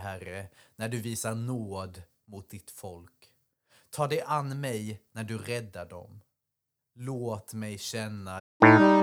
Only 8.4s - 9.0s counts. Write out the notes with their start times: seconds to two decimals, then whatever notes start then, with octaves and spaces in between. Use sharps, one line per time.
8.62 A2 D#4
8.79 G3